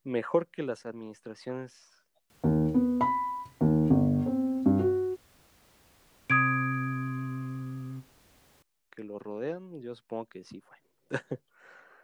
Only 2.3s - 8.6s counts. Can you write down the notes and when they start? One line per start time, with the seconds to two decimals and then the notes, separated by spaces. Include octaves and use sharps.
2.44 D#2
2.74 B3
3.01 B5
3.61 D#2
3.90 G1
4.26 C4
4.66 G2
4.79 F#4
6.30 C3 D#6 G#6 D7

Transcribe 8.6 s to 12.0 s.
que lo rodean, yo supongo que sí fue.